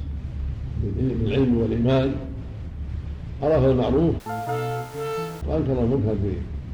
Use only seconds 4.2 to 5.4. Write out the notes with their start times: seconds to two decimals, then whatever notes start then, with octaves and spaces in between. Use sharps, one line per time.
4.26 A2 A4 F5
4.47 B2 D#4 A4 F5
4.94 C#3 A4
5.17 E3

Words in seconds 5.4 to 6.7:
وأنكر المنكر